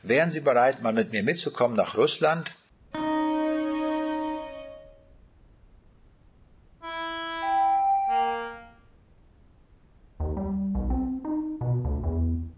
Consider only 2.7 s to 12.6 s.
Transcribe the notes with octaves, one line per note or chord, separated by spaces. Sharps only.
C#4 D#4 D#5
E4
G5
A#3
D#2
G3
B1
C4
D#4
B2
D2
E2